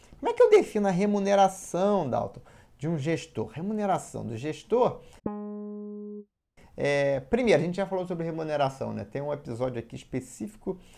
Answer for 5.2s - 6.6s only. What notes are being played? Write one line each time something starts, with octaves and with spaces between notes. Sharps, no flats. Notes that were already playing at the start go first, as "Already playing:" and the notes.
G#3